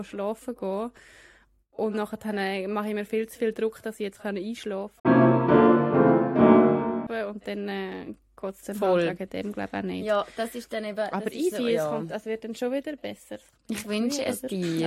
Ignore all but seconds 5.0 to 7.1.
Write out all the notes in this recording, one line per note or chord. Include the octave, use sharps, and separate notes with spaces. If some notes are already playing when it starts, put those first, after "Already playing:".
C3 F3 A#3 C#4 E4
D3 F3 A#3 D4 F4
C#3 E3 A3 C4 F4
D2 D3 F#3 A#3 D#4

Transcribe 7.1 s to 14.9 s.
kann. Und dann äh, geht es dann Voll. halt wegen dem, glaube ich, auch nicht. Ja, das ist dann eben... Aber das easy, so, es, ja. kommt, es wird dann schon wieder besser. Ich wünsche es dir.